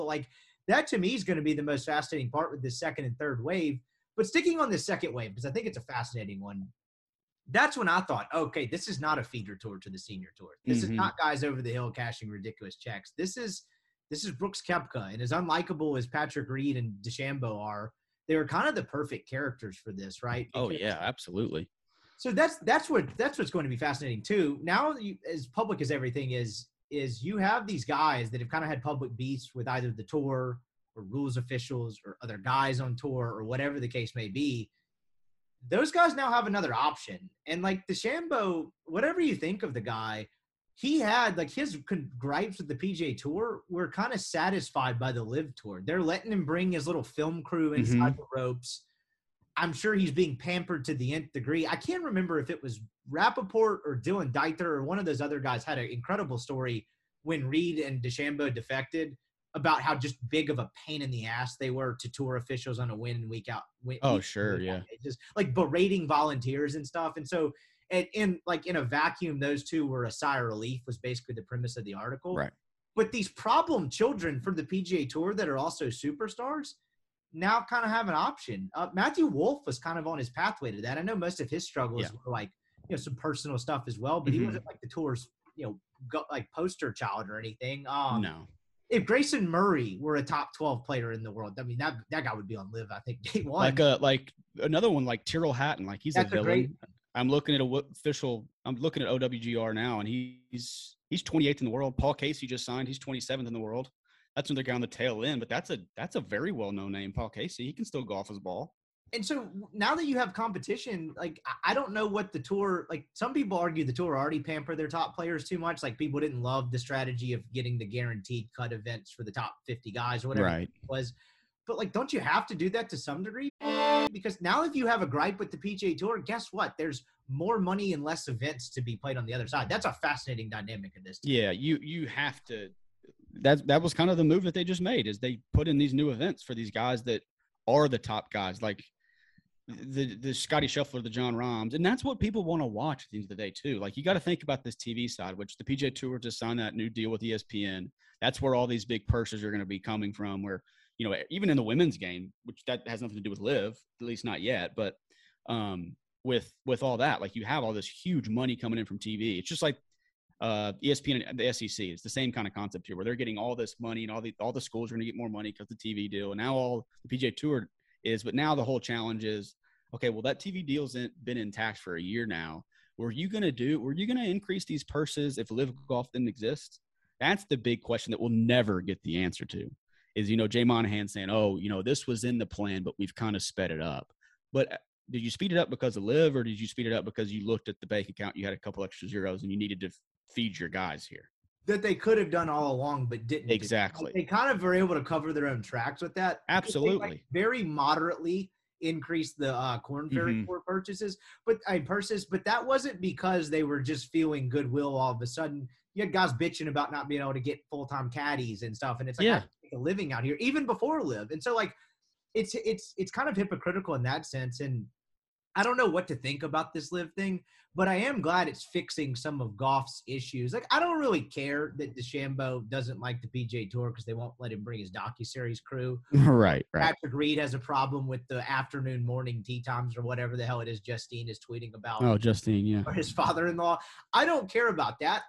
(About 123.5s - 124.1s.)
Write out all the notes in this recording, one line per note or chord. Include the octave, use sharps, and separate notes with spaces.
A3 D4 C5 A5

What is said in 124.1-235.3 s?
Because now, if you have a gripe with the PGA Tour, guess what? There's more money and less events to be played on the other side. That's a fascinating dynamic of this. Yeah, you you have to. That that was kind of the move that they just made is they put in these new events for these guys that are the top guys, like the the Scotty Scheffler, the Jon Rahms, and that's what people want to watch at the end of the day too. Like you got to think about this TV side, which the PGA Tour just signed that new deal with ESPN. That's where all these big purses are going to be coming from. Where you know even in the women's game, which that has nothing to do with LIV, at least not yet, but um, with with all that, like you have all this huge money coming in from TV. It's just like uh, ESPN and the SEC. It's the same kind of concept here, where they're getting all this money, and all the all the schools are going to get more money because the TV deal, and now all the PGA Tour is. But now the whole challenge is, okay, well that TV deal's in, been intact for a year now. Were you going to do? Were you going to increase these purses if LIV Golf didn't exist? That's the big question that we'll never get the answer to. Is you know Jay Monahan saying, oh, you know this was in the plan, but we've kind of sped it up. But uh, did you speed it up because of LIV, or did you speed it up because you looked at the bank account, you had a couple extra zeros, and you needed to feed your guys here? That they could have done all along, but didn't. do. Exactly. They kind of were able to cover their own tracks with that. They, like, Absolutely. very moderately increased the uh, Korn Ferry Mhm. Tour purchases, but I purses, but that wasn't because they were just feeling goodwill all of a sudden. You had guys bitching about not being able to get full time caddies and stuff, and it's like Yeah. I can make a living out here even before LIV, and so like it's it's it's kind of hypocritical in that sense, and I don't know what to think about this LIV thing, but I am glad it's fixing some of golf's issues. Like I don't really care that DeChambeau doesn't like the PJ Tour because they won't let him bring his docuseries crew. right, right. Patrick Reed has a problem with the afternoon, morning tea times, or whatever the hell it is. Justine is tweeting about, Oh, Justine, yeah. or his father-in-law. I don't care about that.